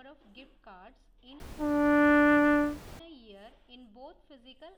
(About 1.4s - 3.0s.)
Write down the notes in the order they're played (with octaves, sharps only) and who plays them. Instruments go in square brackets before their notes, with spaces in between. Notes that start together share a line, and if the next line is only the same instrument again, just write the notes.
[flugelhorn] D4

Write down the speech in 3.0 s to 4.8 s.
a year in both physical